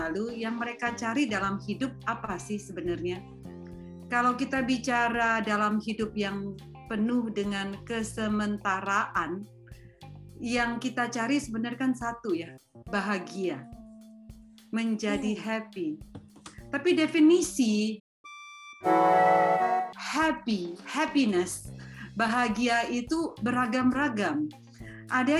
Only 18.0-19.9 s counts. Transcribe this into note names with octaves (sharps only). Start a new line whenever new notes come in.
D6
E3 F#3 E4 F#4 A4 F#5
E5
A#3 F#4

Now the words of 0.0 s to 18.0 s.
lalu yang mereka cari dalam hidup apa sih sebenarnya? Kalau kita bicara dalam hidup yang penuh dengan kesementaraan, yang kita cari sebenarnya kan satu ya, bahagia. Menjadi hmm. happy. Tapi definisi